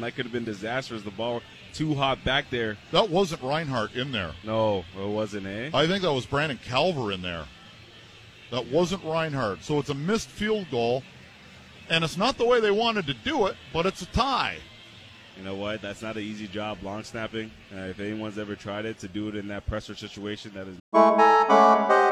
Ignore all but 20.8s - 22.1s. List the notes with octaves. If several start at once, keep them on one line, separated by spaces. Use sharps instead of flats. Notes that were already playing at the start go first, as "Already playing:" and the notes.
G#3 A3 E4 C#6
A4 G#5 A#5
G#3 A3 C#4 F#5 B5 D6
G4 C5 D#5 F#5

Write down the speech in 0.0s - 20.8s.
That could have been disastrous. The ball too hot back there. That wasn't Reinhardt in there. No, it wasn't. Eh? I think that was Brandon Calver in there. That wasn't Reinhardt. So it's a missed field goal, and it's not the way they wanted to do it, but it's a tie. You know what? That's not an easy job, long snapping. Uh, if anyone's ever tried it, to do it in that pressure situation, that is